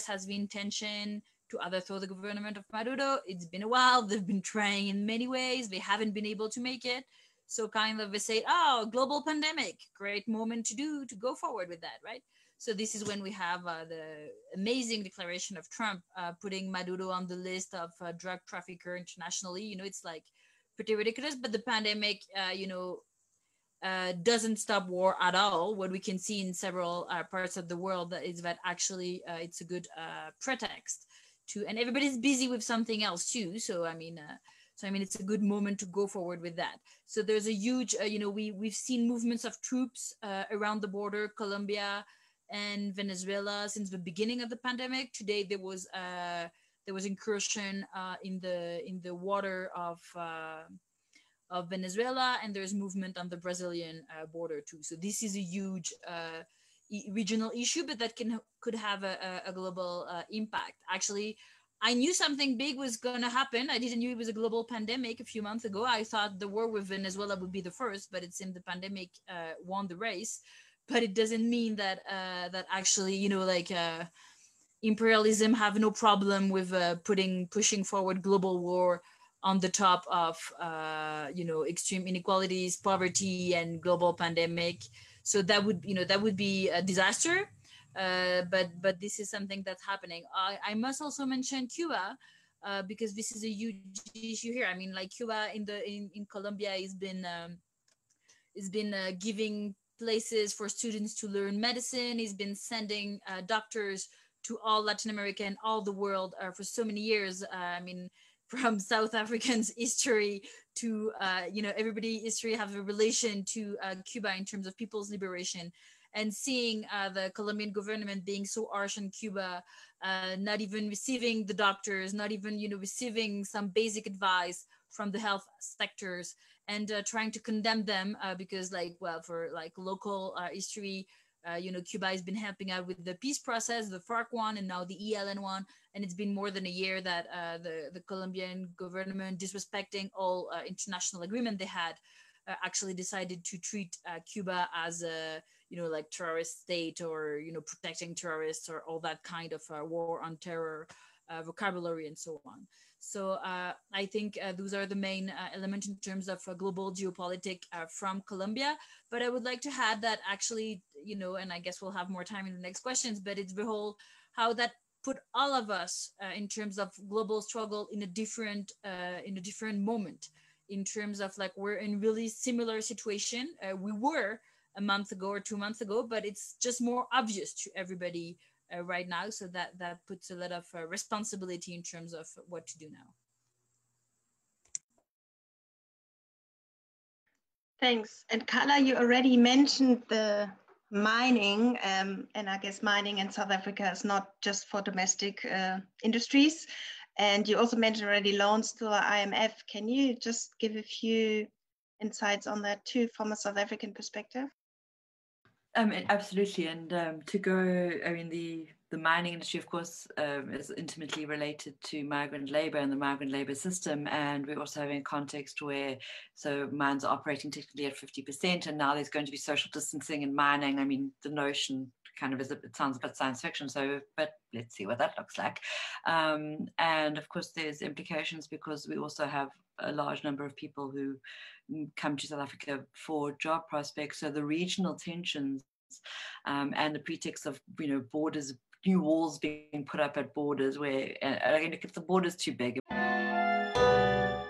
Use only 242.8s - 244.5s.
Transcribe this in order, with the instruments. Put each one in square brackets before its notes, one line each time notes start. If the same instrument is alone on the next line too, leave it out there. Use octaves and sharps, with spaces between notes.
[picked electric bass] G#3 B3 [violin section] F4 F#4 D#5 [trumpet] A5
[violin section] G#4 A6 [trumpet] F5
[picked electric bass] C#2 B2 G3 [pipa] B3 [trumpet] D5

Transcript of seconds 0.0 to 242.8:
has been tension to overthrow the government of Maduro. It's been a while. They've been trying in many ways. They haven't been able to make it. So kind of they say, oh, global pandemic, great moment to do to go forward with that, right? So this is when we have uh, the amazing declaration of Trump uh, putting Maduro on the list of uh, drug trafficker internationally. You know, it's like pretty ridiculous. But the pandemic, uh, you know, uh, doesn't stop war at all. What we can see in several uh, parts of the world is that actually uh, it's a good uh, pretext to and everybody's busy with something else too. So i mean uh, so i mean it's a good moment to go forward with that. So there's a huge uh, you know we we've seen movements of troops uh, around the border colombia and venezuela since the beginning of the pandemic. Today there was uh there was incursion uh, in the in the water of uh, of Venezuela, and there's movement on the Brazilian uh, border too. So this is a huge regional issue, but that can could have a, a global uh, impact. Actually, I knew something big was going to happen. I didn't know it was a global pandemic a few months ago. I thought the war with Venezuela would be the first, but it seemed the pandemic uh, won the race. But it doesn't mean that uh, that actually, you know, like uh, imperialism have no problem with uh, putting pushing forward global war on the top of uh, you know extreme inequalities, poverty, and global pandemic so that would you know that would be a disaster. Uh, but but this is something that's happening. I, I must also mention cuba uh, because this is a huge issue here. I mean like cuba in the in, in colombia has been um, has been uh, giving places for students to learn medicine. He's been sending uh, doctors to all latin america and all the world uh, for so many years. Uh, i mean from South Africans' history to uh, you know everybody history have a relation to uh, Cuba in terms of people's liberation, and seeing uh, the Colombian government being so harsh on Cuba, uh, not even receiving the doctors, not even you know receiving some basic advice from the health sectors, and uh, trying to condemn them uh, because like well for like local history uh, you know, Cuba has been helping out with the peace process, the FARC one, and now the ELN one. And it's been more than a year that uh, the, the Colombian government, disrespecting all uh, international agreement they had, uh, actually decided to treat uh, Cuba as a, you know, like terrorist state or, you know, protecting terrorists or all that kind of war on terror vocabulary and so on. So uh, I think uh, those are the main uh, elements in terms of global geopolitics from Colombia. But I would like to add that actually, you know, and I guess we'll have more time in the next questions, but it's the whole how that put all of us uh, in terms of global struggle in a different uh, in a different moment in terms of like we're in really similar situation uh, we were a month ago or two months ago but it's just more obvious to everybody uh, right now so that that puts a lot of uh, responsibility in terms of what to do now Thanks. And Carla, you already mentioned the mining, um, and I guess mining in South Africa is not just for domestic uh, industries. And you also mentioned already loans to the IMF. Can you just give a few insights on that too from a South African perspective? Um, absolutely, and um, to go, I mean, the the mining industry, of course, um, is intimately related to migrant labor and the migrant labor system. And we're also having a context where so mines are operating technically at 50%, and now there's going to be social distancing in mining. I mean, the notion kind of is, it sounds a bit science fiction, so, but let's see what that looks like. Um, and of course, there's implications because we also have a large number of people who come to South Africa for job prospects. So the regional tensions um, and the pretext of you know borders new walls being put up at borders where uh, if the border's too big i